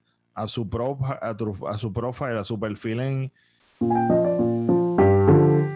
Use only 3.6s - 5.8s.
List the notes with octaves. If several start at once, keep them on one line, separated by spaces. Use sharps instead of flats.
A#2
G#5
G5
F3 D#5
D5
A#2
F3
G2 G4
D3 F3